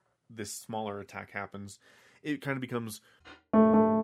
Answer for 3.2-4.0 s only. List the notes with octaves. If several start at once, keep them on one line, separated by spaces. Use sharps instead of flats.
A3
A3